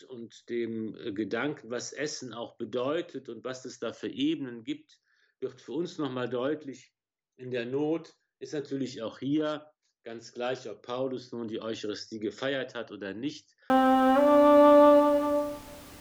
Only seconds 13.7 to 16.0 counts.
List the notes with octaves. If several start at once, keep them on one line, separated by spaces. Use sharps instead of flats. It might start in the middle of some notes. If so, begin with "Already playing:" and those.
Already playing: C4
D4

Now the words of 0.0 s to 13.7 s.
und dem äh, Gedanken, was Essen auch bedeutet und was es da für Ebenen gibt, wird für uns nochmal deutlich, in der Not ist natürlich auch hier ganz gleich, ob Paulus nun die Eucharistie gefeiert hat oder nicht,